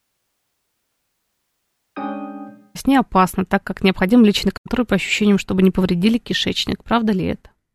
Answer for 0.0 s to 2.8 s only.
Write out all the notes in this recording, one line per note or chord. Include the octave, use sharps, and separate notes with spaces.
G#3 C#4 D4 G5 D#6 G6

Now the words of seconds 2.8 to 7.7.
сне опасно, так как необходим личный контроль по ощущениям, чтобы не повредили кишечник. Правда ли это?